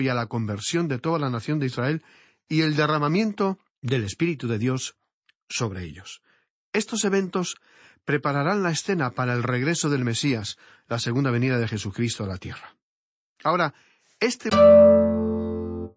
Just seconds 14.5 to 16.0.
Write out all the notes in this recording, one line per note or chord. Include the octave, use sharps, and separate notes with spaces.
F2 A3 D5